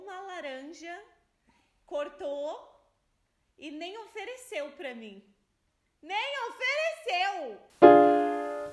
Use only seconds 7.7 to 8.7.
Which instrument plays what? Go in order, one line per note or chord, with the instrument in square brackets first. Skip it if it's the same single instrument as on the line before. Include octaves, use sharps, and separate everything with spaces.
[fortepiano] D4 F4 G#4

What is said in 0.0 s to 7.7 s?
uma laranja, cortou e nem ofereceu pra mim. Nem ofereceu!